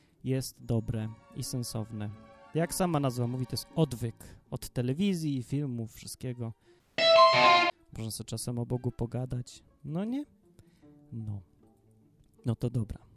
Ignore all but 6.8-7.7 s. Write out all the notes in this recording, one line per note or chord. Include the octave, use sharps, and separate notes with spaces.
E5
C6
B2
F4